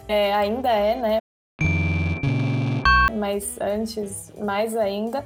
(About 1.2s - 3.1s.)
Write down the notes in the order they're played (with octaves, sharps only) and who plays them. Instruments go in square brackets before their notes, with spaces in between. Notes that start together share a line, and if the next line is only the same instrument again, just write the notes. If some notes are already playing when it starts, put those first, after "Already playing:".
[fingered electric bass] F2 D#3 [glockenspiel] D7
[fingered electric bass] A#2 C#3
[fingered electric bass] B1 [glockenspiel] C#6 G6 E7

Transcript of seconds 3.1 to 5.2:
Mas antes, mais ainda.